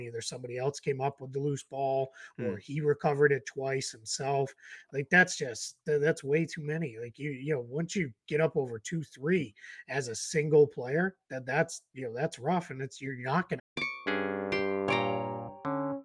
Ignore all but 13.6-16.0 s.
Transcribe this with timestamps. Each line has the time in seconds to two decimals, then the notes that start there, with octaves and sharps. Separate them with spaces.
13.77 C#6 D6
14.07 G2 C#4 D4 G#4
14.52 G4 C6
14.88 A#2 C#5 F5 G5 A#5
15.65 D3 C#4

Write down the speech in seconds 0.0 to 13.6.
Either somebody else came up with the loose ball or hmm. he recovered it twice himself. Like that's just that's way too many. Like you, you know, once you get up over two, three as a single player, that that's you know that's rough, and it's you're not going